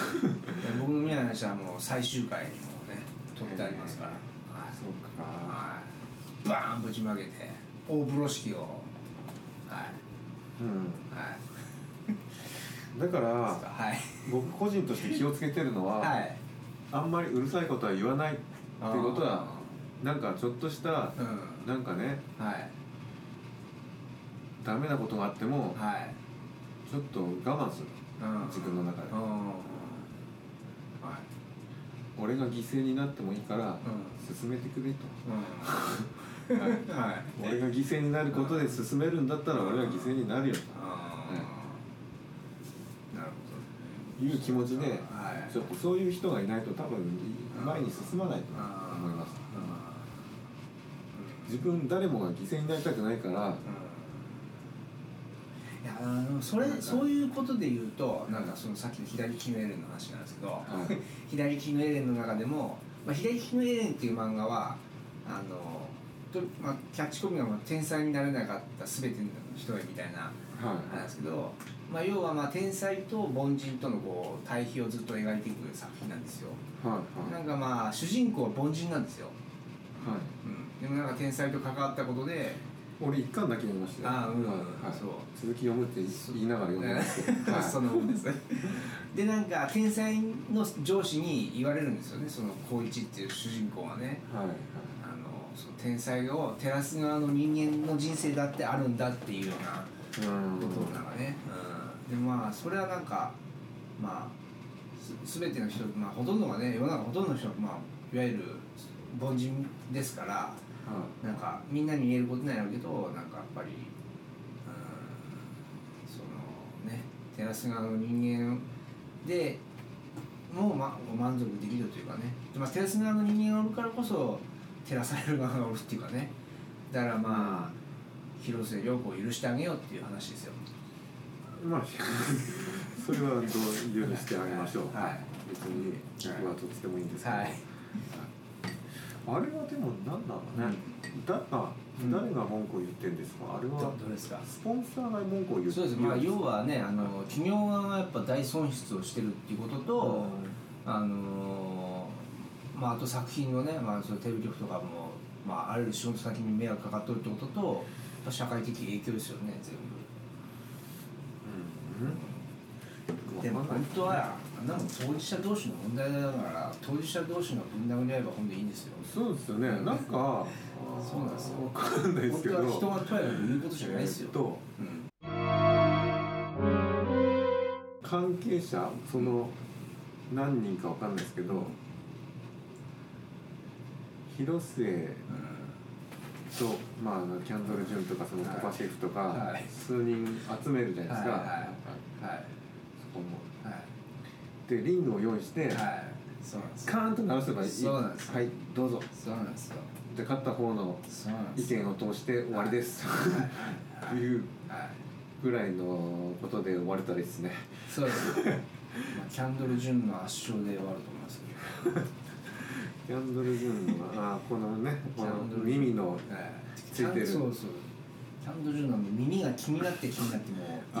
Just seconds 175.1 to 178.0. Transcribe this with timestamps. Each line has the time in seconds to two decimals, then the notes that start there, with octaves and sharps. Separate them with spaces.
175.26 G#1 D#3 D#4 F4 E5 C#6
176.56 F#2 G3 G#3 C#4
177.08 C4 B4 C5